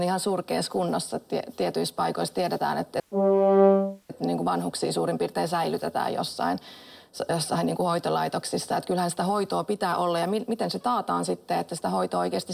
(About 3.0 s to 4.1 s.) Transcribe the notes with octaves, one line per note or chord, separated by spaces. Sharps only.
G3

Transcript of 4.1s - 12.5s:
että niin kuin vanhuksia suurin piirtein säilytetään jossain, jossain niin kuin hoitolaitoksissa. Että kyllähän sitä hoitoa pitää olla ja mi- miten se taataan sitten, että sitä hoitoa oikeasti